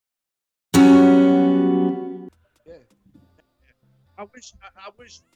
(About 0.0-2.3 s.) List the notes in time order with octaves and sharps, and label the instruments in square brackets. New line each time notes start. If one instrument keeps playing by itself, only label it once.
[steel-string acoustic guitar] F#3 G3 B3 C#4 F#4